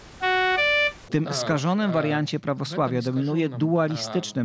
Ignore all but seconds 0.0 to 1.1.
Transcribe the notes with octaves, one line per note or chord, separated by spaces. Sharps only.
F#4
D5